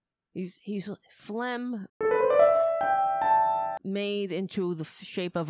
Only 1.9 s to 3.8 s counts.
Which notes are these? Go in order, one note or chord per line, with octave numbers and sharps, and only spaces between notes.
A4
B4
C5
D5
E5
G5
A5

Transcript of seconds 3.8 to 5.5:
made into the shape of